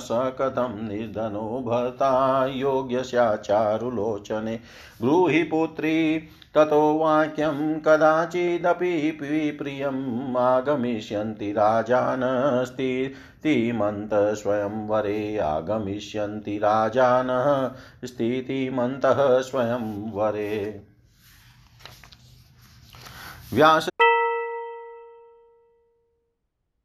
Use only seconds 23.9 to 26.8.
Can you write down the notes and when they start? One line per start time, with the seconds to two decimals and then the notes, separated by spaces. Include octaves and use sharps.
24.00 A#4 A#5 E6 B6 E7 G7